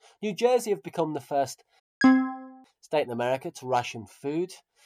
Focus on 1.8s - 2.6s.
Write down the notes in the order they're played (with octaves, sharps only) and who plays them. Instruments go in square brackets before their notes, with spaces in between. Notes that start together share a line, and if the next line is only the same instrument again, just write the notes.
[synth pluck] C4 G#6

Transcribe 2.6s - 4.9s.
state in America to ration food.